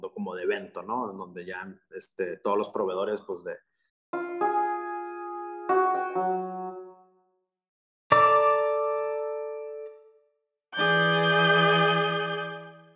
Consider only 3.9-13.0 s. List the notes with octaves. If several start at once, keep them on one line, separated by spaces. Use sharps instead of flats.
F4
G#4
F#4
G5
F#3
A4 D5 A#5 D6
E3 G#4 D5 G6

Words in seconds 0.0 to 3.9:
como de evento, ¿no? Donde ya este, todos los proveedores, pues de,